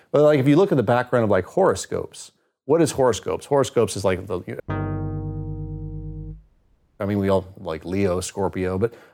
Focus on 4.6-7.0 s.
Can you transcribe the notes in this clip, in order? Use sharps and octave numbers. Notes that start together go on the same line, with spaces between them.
G1 D#3